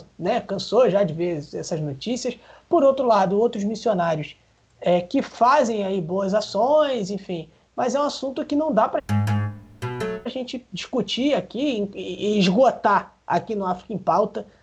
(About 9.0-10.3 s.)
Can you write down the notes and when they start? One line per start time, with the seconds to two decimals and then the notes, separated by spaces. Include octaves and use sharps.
9.09 G#2
9.27 G#2
9.82 B2
10.00 F#3 A3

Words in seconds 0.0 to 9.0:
né, cansou já de ver essas notícias. Por outro lado, outros missionários é, que fazem aí boas ações, enfim, mas é um assunto que não dá para